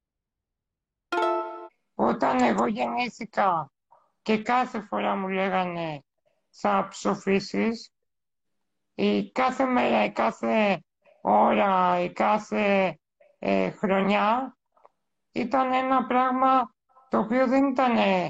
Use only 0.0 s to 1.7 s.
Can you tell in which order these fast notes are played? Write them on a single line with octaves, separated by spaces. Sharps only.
F4 A4 E5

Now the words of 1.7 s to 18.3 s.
όταν εγώ γεννήθηκα και κάθε φορά μου λέγανε θα ψοφήσεις, η κάθε μέρα, η κάθε ώρα, η κάθε ε, χρονιά ήταν ένα πράγμα το οποίο δεν ήταν